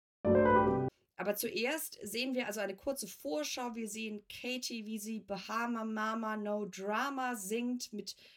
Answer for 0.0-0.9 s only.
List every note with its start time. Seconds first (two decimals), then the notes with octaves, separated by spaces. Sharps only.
0.25 G2 F#3 A3 D5
0.35 C5
0.45 B4
0.55 G4
0.66 C3 G3 G4